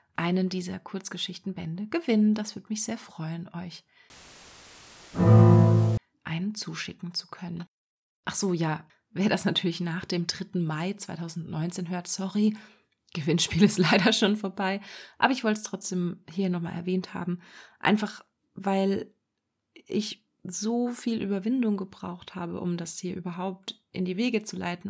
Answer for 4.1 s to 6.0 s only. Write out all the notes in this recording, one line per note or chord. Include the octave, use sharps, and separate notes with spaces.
A2 E3 F3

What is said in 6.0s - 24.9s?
einen zuschicken zu können. Ach so, ja, wer das natürlich nach dem 3. Mai 2019 hört, sorry, Gewinnspiel ist leider schon vorbei, aber ich wollte es trotzdem hier nochmal erwähnt haben. Einfach weil ich so viel Überwindung gebraucht habe, um das hier überhaupt in die Wege zu leiten